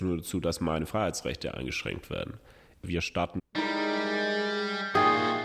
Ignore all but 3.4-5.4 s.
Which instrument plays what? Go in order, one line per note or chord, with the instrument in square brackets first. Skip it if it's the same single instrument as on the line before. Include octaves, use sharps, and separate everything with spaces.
[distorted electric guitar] G3 [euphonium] G#3 [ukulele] D#4 E4 A#4
[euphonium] A#2 [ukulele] D#4 E5 G5 [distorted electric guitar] F4 F#4 [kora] G#4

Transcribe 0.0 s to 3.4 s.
nur dazu, dass meine Freiheitsrechte eingeschränkt werden? Wir starten